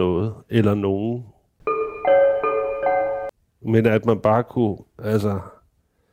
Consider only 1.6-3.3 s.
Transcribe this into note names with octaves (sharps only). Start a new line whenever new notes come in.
A4
C#5 F#5
A4
C#5 F#5